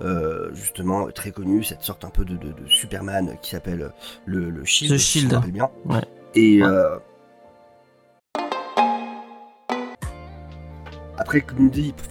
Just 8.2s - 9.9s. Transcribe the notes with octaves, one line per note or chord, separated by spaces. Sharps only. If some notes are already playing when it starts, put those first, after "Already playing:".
D4 F4
C5
A#3 C5 G#5
B3 B4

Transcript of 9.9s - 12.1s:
après, comme dit,